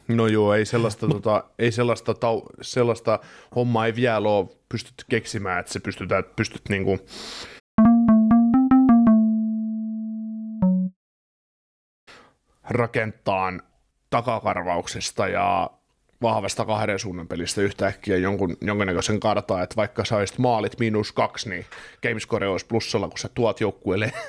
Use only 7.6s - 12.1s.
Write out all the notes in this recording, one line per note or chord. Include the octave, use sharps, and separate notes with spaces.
A3
A#3
A3
A#3
C4
C4
A#3
A3
F#3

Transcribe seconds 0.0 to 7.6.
No joo, ei sellaista, tota, ei sellaista, tau- sellaista hommaa ei vielä ole pystytty keksimään, että se pystytään, pystyt niinku